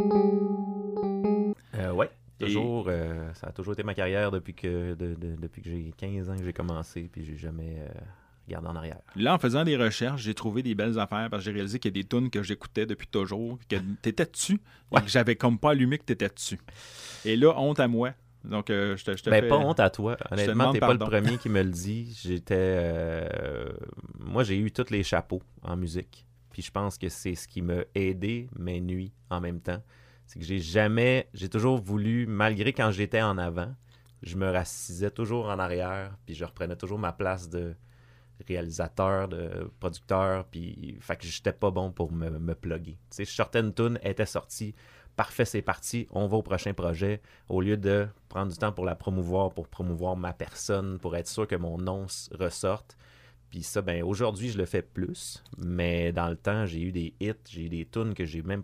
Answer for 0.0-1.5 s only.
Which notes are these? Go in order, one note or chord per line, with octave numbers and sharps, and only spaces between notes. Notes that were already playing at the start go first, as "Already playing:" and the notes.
Already playing: G3 G#3 G4 G#4
G#4
G3 G4
G#4
G3 G4
G#3 G#4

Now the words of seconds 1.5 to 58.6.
Euh, ouais. Et- Toujours, euh, ça a toujours été ma carrière depuis que, de- de- depuis que j'ai 15 ans que j'ai commencé, puis j'ai jamais en arrière. Là, en faisant des recherches, j'ai trouvé des belles affaires parce que j'ai réalisé qu'il y a des tunes que j'écoutais depuis toujours, que t'étais dessus, et que j'avais comme pas allumé que t'étais dessus. Et là, honte à moi. Donc, euh, je te, je te Ben, fais- pas honte à toi. Honnêtement, t'es pas le premier qui me le dit. J'étais. euh, moi, j'ai eu tous les chapeaux en musique. Puis je pense que c'est ce qui m'a aidé, mais nuit en même temps. C'est que j'ai jamais. J'ai toujours voulu, malgré quand j'étais en avant, je me rassisais toujours en arrière. Puis je reprenais toujours ma place de réalisateur, de producteur. Puis. Fait que j'étais pas bon pour me, me plugger. Tu sais, était sortie. Parfait, c'est parti, on va au prochain projet. Au lieu de prendre du temps pour la promouvoir, pour promouvoir ma personne, pour être sûr que mon nom ressorte. Puis ça, ben aujourd'hui, je le fais plus. Mais dans le temps, j'ai eu des hits, j'ai eu des tunes que j'ai même